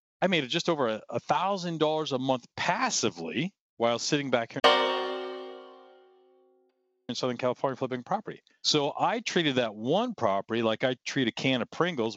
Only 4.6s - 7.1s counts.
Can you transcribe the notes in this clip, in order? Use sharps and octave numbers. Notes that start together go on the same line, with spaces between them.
C4 F#4 A#4 C5 D5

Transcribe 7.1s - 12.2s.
in Southern California flipping property. So I treated that one property like I treat a can of Pringles.